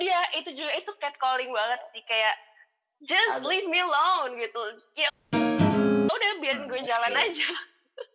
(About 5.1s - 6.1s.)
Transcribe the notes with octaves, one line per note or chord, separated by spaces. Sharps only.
A#3 D#4 A#4 C#5 E5
G#2 F3 D4 E4 D#5
F2 A#2 G#3 C#4 E4 E5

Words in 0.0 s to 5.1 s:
dia. Itu juga itu catcalling banget sih. Kayak just Ada- leave me alone gitu. Ya